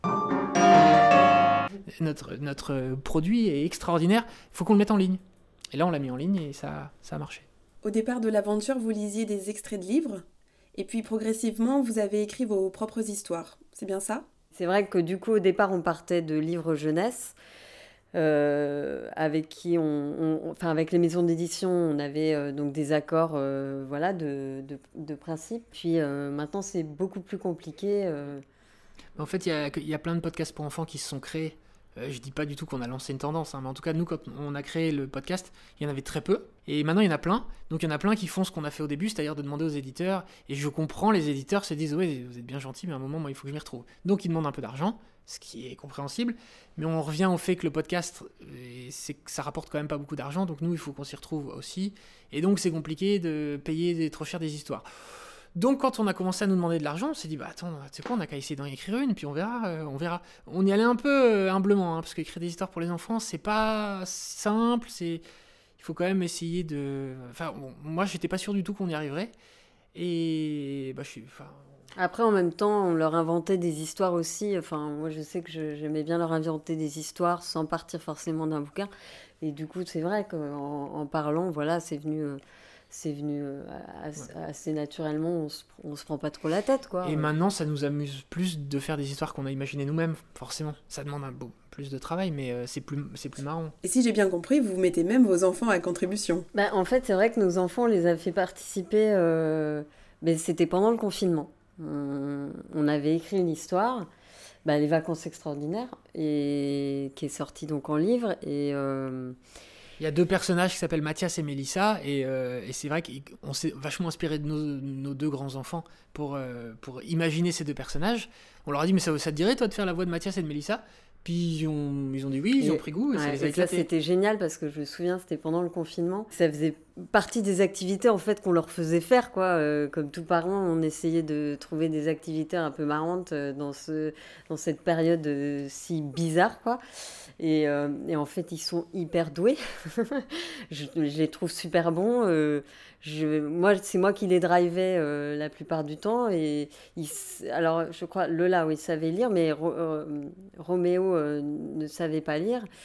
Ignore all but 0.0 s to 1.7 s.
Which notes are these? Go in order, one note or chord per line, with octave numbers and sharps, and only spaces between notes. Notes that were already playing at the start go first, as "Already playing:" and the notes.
F3 G3 G#3 D6
G3 C#4 F#4
D3 F3 G3 D4 C#5 F5
F#2 D#3
D5
G#1 F#3 G3 D4 C#5 E7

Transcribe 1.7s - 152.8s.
Notre, notre produit est extraordinaire, il faut qu'on le mette en ligne. Et là, on l'a mis en ligne et ça, ça a marché. Au départ de l'aventure, vous lisiez des extraits de livres, et puis progressivement, vous avez écrit vos propres histoires. C'est bien ça? C'est vrai que du coup, au départ, on partait de livres jeunesse. Euh, avec qui on, enfin avec les maisons d'édition, on avait euh, donc des accords, euh, voilà, de, de, principe. Puis maintenant, c'est beaucoup plus compliqué. En fait, il y, a plein de podcasts pour enfants qui se sont créés. Je dis pas du tout qu'on a lancé une tendance, hein, mais en tout cas, nous, quand on a créé le podcast, il y en avait très peu. Et maintenant, il y en a plein. Donc, il y en a plein qui font ce qu'on a fait au début, c'est-à-dire de demander aux éditeurs. Et je comprends, les éditeurs se disent, vous êtes bien gentils, mais à un moment, moi, il faut que je m'y retrouve. Donc, ils demandent un peu d'argent, ce qui est compréhensible. Mais on revient au fait que le podcast, c'est que ça rapporte quand même pas beaucoup d'argent. Donc, nous, il faut qu'on s'y retrouve aussi. Et donc, c'est compliqué de payer des, trop cher des histoires. Donc quand on a commencé à nous demander de l'argent, on s'est dit bah attends, tu sais quoi, on a qu'à essayer d'en écrire une, puis on verra, euh, on verra. On y allait un peu euh, humblement, hein, parce qu'écrire des histoires pour les enfants, c'est pas simple, c'est, il faut quand même essayer de. Enfin, bon, moi j'étais pas sûr du tout qu'on y arriverait, et bah je suis, enfin, Après, en même temps, on leur inventait des histoires aussi. Enfin, moi, je sais que j'aimais bien leur inventer des histoires sans partir forcément d'un bouquin. Et du coup, c'est vrai qu'en en parlant, voilà, c'est venu, euh, c'est venu euh, assez, assez naturellement. On se, on se prend pas trop la tête, quoi. Et maintenant, ça nous amuse plus de faire des histoires qu'on a imaginées nous-mêmes, forcément. Ça demande un beau plus de travail, mais euh, c'est plus, c'est plus marrant. Et si j'ai bien compris, vous mettez même vos enfants à contribution. Bah, en fait, c'est vrai que nos enfants, on les a fait participer, euh, mais c'était pendant le confinement. On, on avait écrit une histoire, bah, Les vacances extraordinaires, et qui est sortie donc en livre. Et euh, Il y a deux personnages qui s'appellent Mathias et Mélissa, et, euh, et c'est vrai qu'on s'est vachement inspiré de nos, nos deux grands-enfants pour, euh, pour imaginer ces deux personnages. On leur a dit, mais ça, ça te dirait, toi, de faire la voix de Mathias et de Mélissa? Puis ils ont, ils ont dit oui, ils Et- ont pris goût, et ça ouais, les a et ça, éclatés. c'était génial parce que je me souviens, c'était pendant le confinement. Ça faisait partie des activités en fait qu'on leur faisait faire, quoi. Euh, comme tout parent, on essayait de trouver des activités un peu marrantes euh, dans, ce, dans cette période euh, si bizarre, quoi. Et, et en fait, ils sont hyper doués. je, les trouve super bons. je, moi, c'est moi qui les drivais la plupart du temps. Et alors, je crois, Lola, oui, savait lire, mais Ro- Roméo ne savait pas lire.